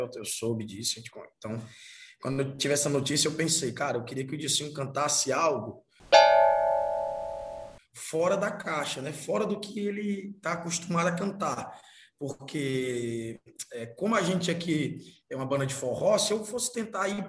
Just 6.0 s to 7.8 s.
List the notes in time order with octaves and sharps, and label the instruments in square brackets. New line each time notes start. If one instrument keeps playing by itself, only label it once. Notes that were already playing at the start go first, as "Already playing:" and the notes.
[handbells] C#5 D5 E5 G#5 A5